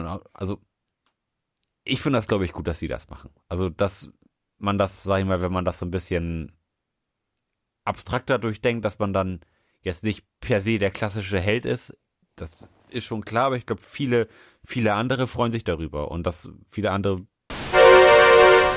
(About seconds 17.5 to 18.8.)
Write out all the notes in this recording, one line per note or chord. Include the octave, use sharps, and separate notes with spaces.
F#4 A#4 C5 D5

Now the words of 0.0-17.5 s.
und also ich finde das glaube ich gut, dass sie das machen. Also dass man das, sag ich mal, wenn man das so ein bisschen abstrakter durchdenkt, dass man dann jetzt nicht per se der klassische Held ist, das ist schon klar, aber ich glaube viele viele andere freuen sich darüber und dass viele andere